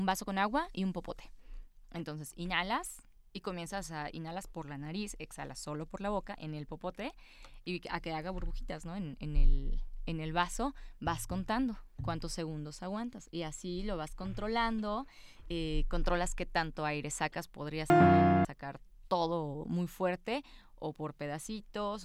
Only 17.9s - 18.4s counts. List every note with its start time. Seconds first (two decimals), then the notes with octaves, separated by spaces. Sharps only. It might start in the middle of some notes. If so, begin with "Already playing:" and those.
Already playing: D#3 F4 F5
18.00 F#2